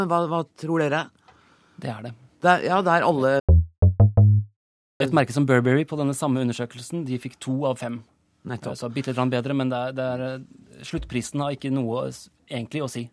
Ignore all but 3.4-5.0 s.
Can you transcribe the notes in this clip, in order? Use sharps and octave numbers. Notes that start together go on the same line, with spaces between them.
E2
F#2
G#2
G#2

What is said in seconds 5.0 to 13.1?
Et merke som Burberry på denne samme undersøkelsen, de fikk to av fem. Nettopp. Så bitte litt bedre, men det er, det er, sluttprisen har ikke noe egentlig å si.